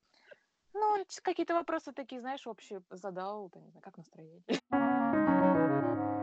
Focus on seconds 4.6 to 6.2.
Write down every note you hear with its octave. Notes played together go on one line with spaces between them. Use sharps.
B3 C#4
A#3
B3
A#3
G#3 D#4
F#3 C#4
F#3 D#4
E3 D#4
C#3
A#2
G#2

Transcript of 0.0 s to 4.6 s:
Ну, какие-то вопросы такие, знаешь, общие задал, не знаю, как настроение,